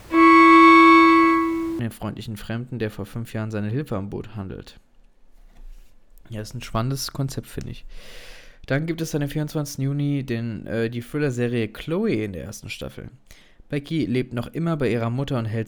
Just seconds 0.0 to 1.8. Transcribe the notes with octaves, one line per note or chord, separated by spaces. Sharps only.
E4 C#6